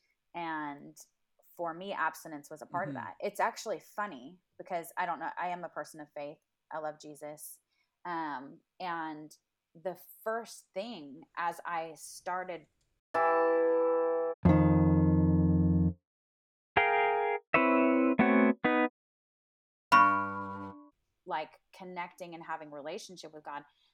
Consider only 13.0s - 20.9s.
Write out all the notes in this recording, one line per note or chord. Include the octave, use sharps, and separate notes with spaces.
E3 E4 G4 A5
F2 D#3
G#4 A#4 F5 G5
C4 E4 B4 C#5 E5
A3 B3 C4 F#4 C#5
B3 D#4 B4
G2 B5 C#6